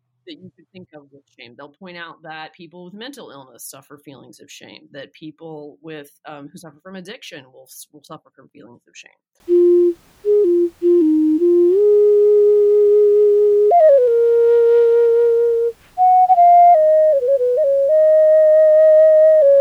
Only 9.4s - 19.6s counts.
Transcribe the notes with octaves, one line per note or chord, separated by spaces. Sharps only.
F4
G#4
F4
F4
D#4
F4
G#4
F5
D#5
C#5
B4
A#4
F#5
F#5
F5
D#5
C#5
B4
C#5
B4
D#5
C#5
D#5
C#5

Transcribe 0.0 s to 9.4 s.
that you could think of with shame. They'll point out that people with mental illness suffer feelings of shame. That people with um, who suffer from addiction will will suffer from feelings of shame.